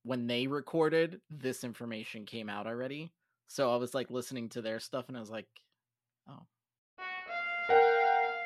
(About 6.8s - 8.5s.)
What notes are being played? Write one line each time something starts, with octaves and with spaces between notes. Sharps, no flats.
F#4
F5
A#4 F#5 G5